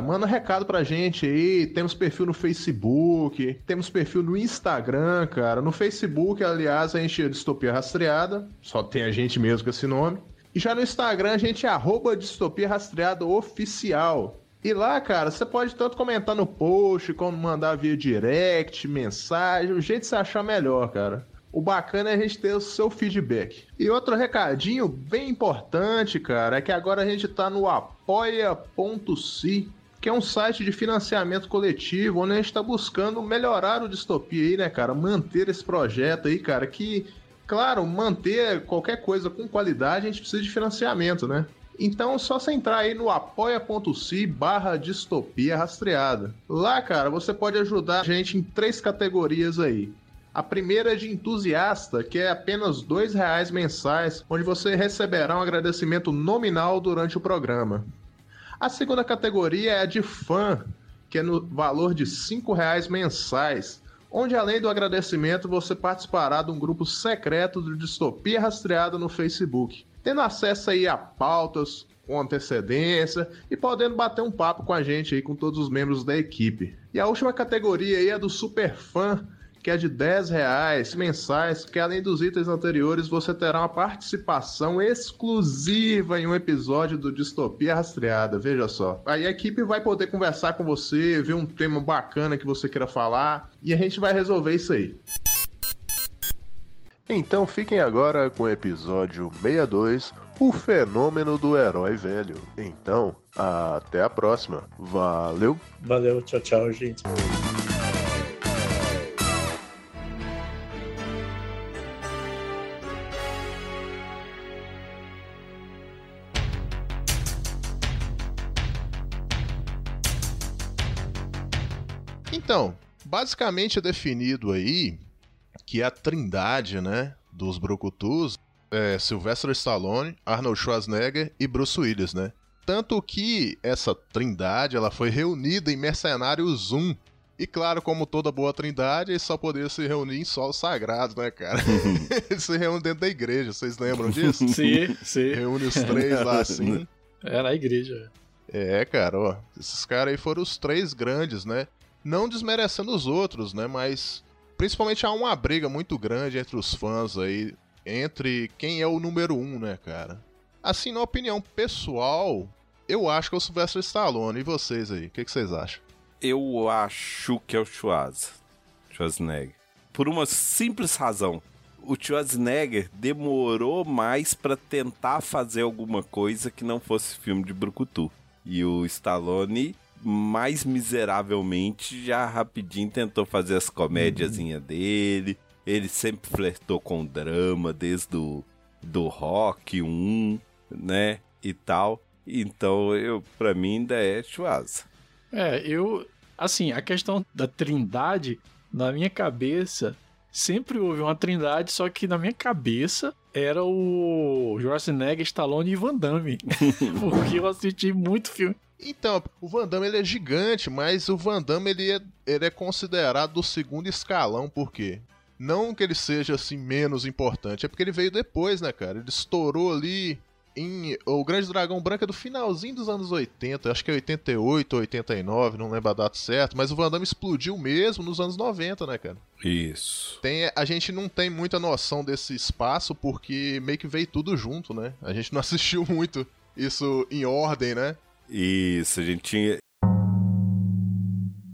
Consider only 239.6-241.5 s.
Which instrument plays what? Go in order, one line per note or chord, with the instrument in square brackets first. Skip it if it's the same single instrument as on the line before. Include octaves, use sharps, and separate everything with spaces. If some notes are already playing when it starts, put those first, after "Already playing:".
[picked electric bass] G#2 F#3